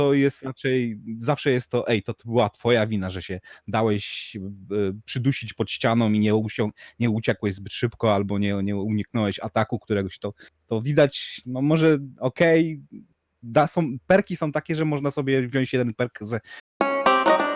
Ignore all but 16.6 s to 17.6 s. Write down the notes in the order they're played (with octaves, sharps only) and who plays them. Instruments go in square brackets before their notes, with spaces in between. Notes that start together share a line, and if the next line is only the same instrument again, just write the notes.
[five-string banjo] C#4
C4 G4
F#3 F#4 D#5
D4